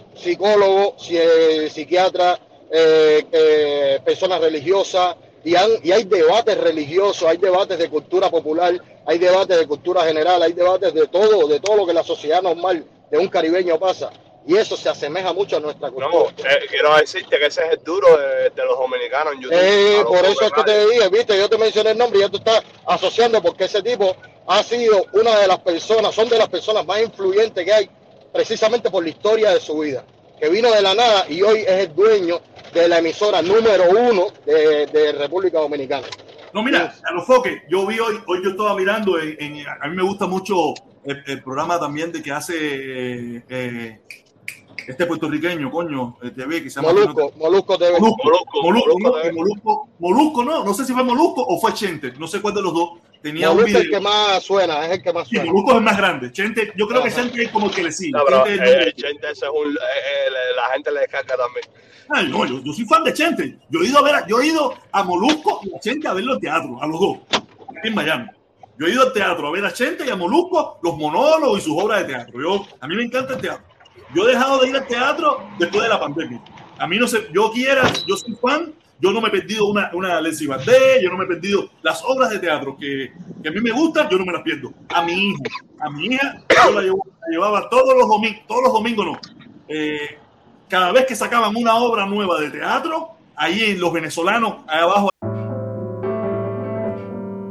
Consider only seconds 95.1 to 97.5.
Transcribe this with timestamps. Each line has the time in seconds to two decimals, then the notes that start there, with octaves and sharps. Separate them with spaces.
95.22 A2 G3
95.49 C4
95.77 F#3
96.03 A3 G4
96.23 G3
96.31 A2
96.44 G3
96.57 C4
96.63 A3
96.76 A3
96.83 G2 G3
97.11 A#3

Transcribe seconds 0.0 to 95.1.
psicólogos, si- psiquiatras, eh, eh, personas religiosas, y, han- y hay debates religiosos, hay debates de cultura popular, hay debates de cultura general, hay debates de todo, de todo lo que la sociedad normal de un caribeño pasa. Y eso se asemeja mucho a nuestra cultura. No, eh, quiero decirte que ese es el duro de, de los dominicanos en YouTube. Eh, los por eso es que te dije, viste, yo te mencioné el nombre y ya tú estás asociando porque ese tipo ha sido una de las personas, son de las personas más influyentes que hay, precisamente por la historia de su vida, que vino de la nada y hoy es el dueño de la emisora número uno de, de República Dominicana. No, mira, a los foques, yo vi hoy, hoy yo estaba mirando, en, en- a mí me gusta mucho el, el programa también de que hace eh, eh, este puertorriqueño, coño, eh, TV, que se llama... Molusco, Molusco TV. Molusco, Molusco, Molusco, Molusco no. Molusco, Molusco, no, no sé si fue Molusco o fue Chente, no sé cuál de los dos. Tenía un Molusco es el video. que más suena, es el que más Sí, suena. Molusco es el más grande. Chente, yo creo que. Chente es como el que le sigue. No, pero Chente eh, número- Chente ese es un, eh, eh, la gente le descarga también. Ay, no, yo, yo soy fan de Chente. Yo he ido a ver, a- yo he ido a Molusco y a Chente a verlo en teatro, a los dos, aquí en Miami. Yo he ido al teatro a ver a Chente y a Molusco, los monólogos y sus obras de teatro. Yo, a mí me encanta el teatro. Yo he dejado de ir al teatro después de la pandemia. A mí no sé, yo quiera, yo soy fan, yo no me he perdido una, una Leslie yo no me he perdido las obras de teatro que, que a mí me gustan, yo no me las pierdo. A mi hija, a mi hija, yo la, llevaba todos los domingos, todos los domingos no. Eh, cada vez que sacaban una obra nueva de teatro, ahí en los venezolanos, ahí abajo,